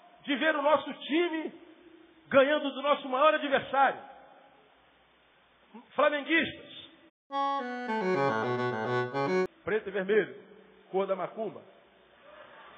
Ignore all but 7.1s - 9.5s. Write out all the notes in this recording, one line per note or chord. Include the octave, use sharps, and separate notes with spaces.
C#4
B3
A3
F#3
C#3
A2
B2
B2
A2
B2
C#3
F#3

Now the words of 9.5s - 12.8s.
preto e vermelho, cor da macumba.